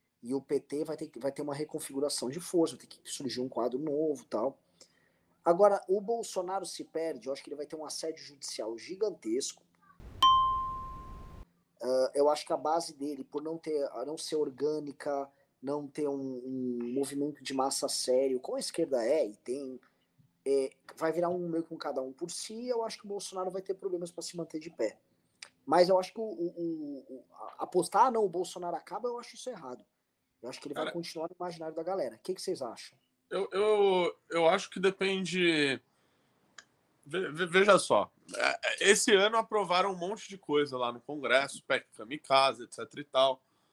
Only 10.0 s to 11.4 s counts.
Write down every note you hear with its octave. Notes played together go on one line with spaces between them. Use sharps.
C6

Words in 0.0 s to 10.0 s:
E o PT vai ter, vai ter uma reconfiguração de força, vai ter que surgir um quadro novo tal. Agora, o Bolsonaro se perde, eu acho que ele vai ter um assédio judicial gigantesco.